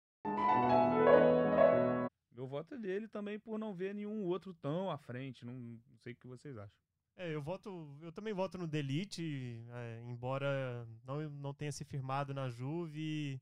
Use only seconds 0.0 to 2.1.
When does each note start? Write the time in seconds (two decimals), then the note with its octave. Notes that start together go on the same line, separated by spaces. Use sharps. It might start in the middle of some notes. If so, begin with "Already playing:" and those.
0.25 G#3 A5
0.37 B5
0.48 F#5 A5
0.55 B2
0.62 F#5
0.69 E5 G#5
0.84 E2
0.92 A4
0.99 B4
1.07 C#5
1.13 E2 B4 D#5
1.43 G#3
1.52 D#5
1.57 C#5 E5
1.72 B2